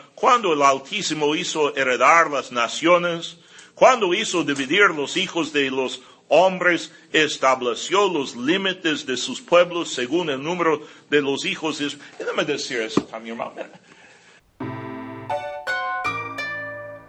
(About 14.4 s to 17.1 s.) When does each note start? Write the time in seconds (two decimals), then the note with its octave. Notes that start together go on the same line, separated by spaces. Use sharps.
14.60 A2 C3
15.30 D5 F#5 A5
15.67 C5 F#5 C6 F#6
16.04 A1 A#4 D6
16.38 D5